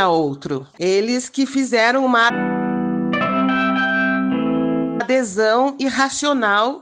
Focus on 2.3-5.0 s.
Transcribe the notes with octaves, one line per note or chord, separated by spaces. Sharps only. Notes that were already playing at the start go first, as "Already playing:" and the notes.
Already playing: E3 G3 B3 D4 F#5 A5
D5
G3 C4 C5 E5
E5 G5
E5 G5
E3 A3 C4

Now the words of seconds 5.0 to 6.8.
adesão irracional